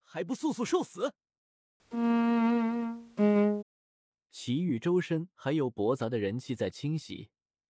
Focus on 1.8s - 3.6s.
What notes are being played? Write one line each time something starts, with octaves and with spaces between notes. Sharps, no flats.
A#3
G#3